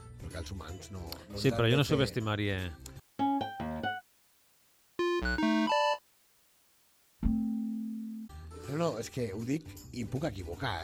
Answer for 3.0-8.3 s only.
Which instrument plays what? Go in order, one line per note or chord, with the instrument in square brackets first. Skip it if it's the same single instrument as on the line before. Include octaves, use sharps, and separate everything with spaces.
[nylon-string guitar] C#4
G5
D#2
F#5
[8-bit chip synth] F4
B1 F#6
A3 D#4
D5 A5 B5
[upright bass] A3 C4